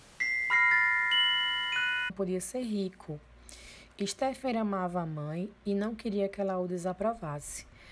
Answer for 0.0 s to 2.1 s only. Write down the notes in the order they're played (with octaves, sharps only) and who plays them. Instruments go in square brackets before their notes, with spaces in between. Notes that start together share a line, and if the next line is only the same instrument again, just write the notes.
[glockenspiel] B6 C7
B5 F6 A#6 C7
A6
F#7
F#6 D#7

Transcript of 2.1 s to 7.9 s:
podia ser rico. Stephen amava a mãe e não queria que ela o desaprovasse.